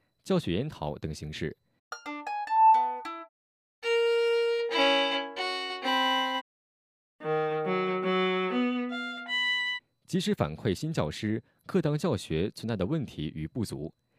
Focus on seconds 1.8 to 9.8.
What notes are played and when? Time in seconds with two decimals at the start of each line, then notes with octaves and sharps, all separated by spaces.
1.92 F6
2.06 D4
2.27 G#5
2.47 A5
2.74 B3
3.05 E4
3.83 A#4
4.71 C#4 E4
5.37 F#4
5.83 C4 B5
7.22 D#3
7.66 F#3
8.03 F#3
8.53 B3
8.91 F5
9.28 B5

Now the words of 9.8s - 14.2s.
及时反馈新教师课堂教学存在的问题与不足。